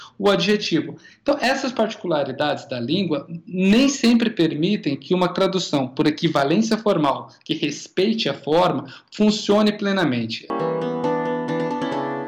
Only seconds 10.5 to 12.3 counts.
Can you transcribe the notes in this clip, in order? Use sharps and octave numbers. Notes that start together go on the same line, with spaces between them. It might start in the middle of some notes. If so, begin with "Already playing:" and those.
Already playing: G3 A#3 C#4 E4
E3
B3
E3 D4
B3
E3 D4
D4
B3 D4
C#4 E4
C#3 D4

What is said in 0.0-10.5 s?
o adjetivo. Então, essas particularidades da língua nem sempre permitem que uma tradução por equivalência formal, que respeite a forma, funcione plenamente.